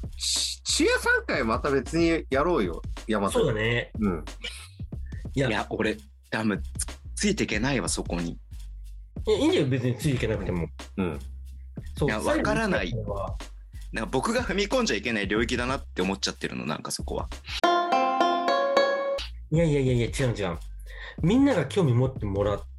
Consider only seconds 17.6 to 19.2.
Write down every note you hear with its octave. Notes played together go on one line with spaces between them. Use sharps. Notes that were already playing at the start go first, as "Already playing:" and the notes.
F4
C4
F4
C#5
C#5